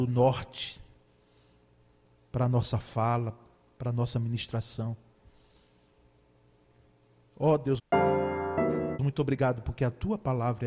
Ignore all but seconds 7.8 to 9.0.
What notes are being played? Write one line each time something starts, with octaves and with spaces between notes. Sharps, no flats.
F2 D3 G3 C4 F5
D#2 D#3 F#3 B3 E5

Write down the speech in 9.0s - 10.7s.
muito obrigado, porque a tua palavra